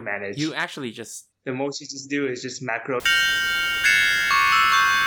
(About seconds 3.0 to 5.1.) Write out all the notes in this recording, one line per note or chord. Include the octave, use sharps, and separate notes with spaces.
F6 G6 A#6 C#7 F7 F#7
F#6 G#6 A6 C7 C#7 E7
C#6 D6
E6
C#6 G6